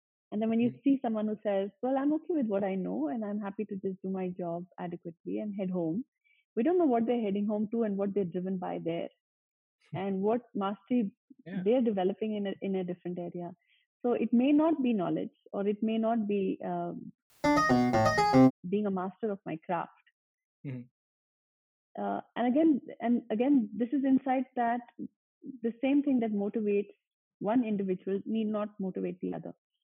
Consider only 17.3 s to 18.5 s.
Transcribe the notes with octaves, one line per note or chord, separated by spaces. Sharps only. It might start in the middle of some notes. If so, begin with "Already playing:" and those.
D4
D#5
B2
A2
D#5
G#4
C3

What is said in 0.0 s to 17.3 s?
And then when you Mm. see someone who says, Well, I'm okay with what I know and I'm happy to just do my job adequately and head home, we don't know what they're heading home to and what they're driven by there and what mastery Yeah. they're developing in a, in a different area. So it may not be knowledge or it may not be um,